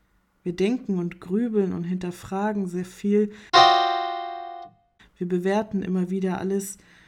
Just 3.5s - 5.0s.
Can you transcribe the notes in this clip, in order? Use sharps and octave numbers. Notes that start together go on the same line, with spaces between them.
F4 F#4 C5 D5 D#5 G5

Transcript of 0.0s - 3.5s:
Wir denken und grübeln und hinterfragen sehr viel.